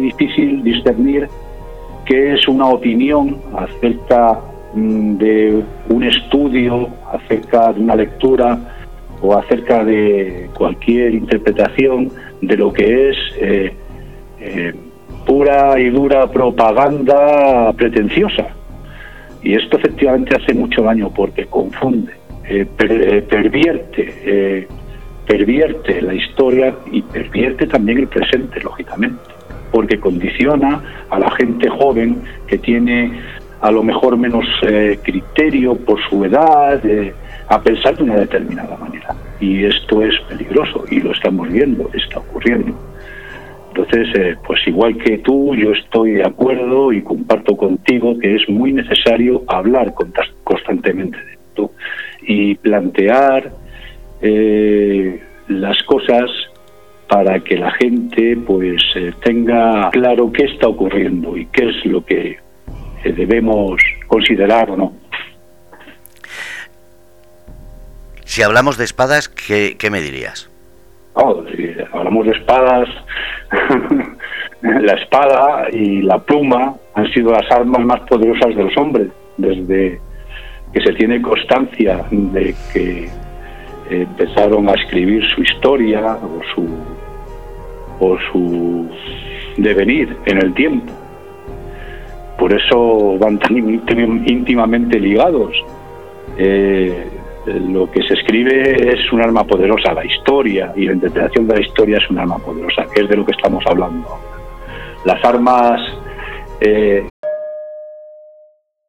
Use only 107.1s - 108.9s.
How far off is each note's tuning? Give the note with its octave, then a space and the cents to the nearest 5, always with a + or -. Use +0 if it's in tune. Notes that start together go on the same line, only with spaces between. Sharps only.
D#5 -35